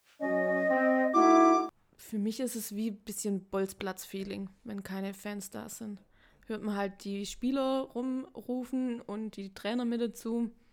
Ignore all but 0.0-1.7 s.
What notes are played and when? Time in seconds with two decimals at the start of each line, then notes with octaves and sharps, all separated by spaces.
0.21 F#3 C#4 D#5
0.68 C4
1.14 A3 D#4 E4 F#4 D6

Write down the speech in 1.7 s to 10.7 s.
für mich ist es wie ein bisschen Bolzplatz-Feeling, wenn keine Fans da sind. Hört man halt die Spieler rumrufen und die Trainer mit dazu.